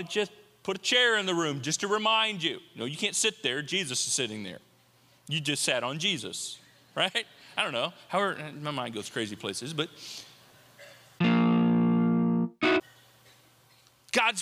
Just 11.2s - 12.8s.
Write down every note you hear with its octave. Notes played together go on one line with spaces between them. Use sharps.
F3 A#3
D#4 E4 F#4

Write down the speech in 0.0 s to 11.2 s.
just put a chair in the room just to remind you. No, you can't sit there. Jesus is sitting there. You just sat on Jesus, right? I don't know. However, my mind goes crazy places, but